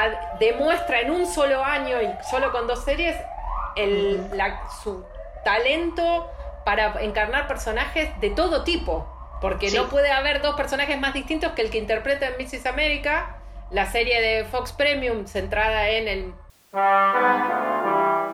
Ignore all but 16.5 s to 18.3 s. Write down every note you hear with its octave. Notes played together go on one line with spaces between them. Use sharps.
G3
G#2 B3
D2 F4
E3 G3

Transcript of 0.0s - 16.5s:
demuestra en un solo año y solo con dos series el, su talento para encarnar personajes de todo tipo. Porque no puede haber dos personajes más distintos que el que interpreta en Mrs. America, la serie de Fox Premium centrada en, el,